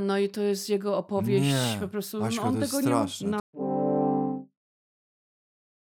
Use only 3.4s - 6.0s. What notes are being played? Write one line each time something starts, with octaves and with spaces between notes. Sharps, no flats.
D3 G3 C4